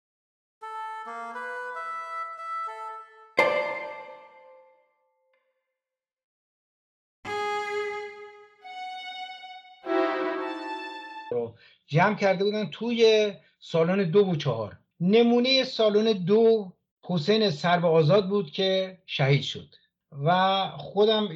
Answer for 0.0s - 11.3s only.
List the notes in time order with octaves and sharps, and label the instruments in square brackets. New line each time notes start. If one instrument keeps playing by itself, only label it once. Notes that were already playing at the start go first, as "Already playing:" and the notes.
[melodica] A4
A#3
B4
E5
E5
A4
[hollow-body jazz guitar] C5 D5 A5
[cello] G#4
[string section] F#5
D#4 E4 F#4 G4 C5
A5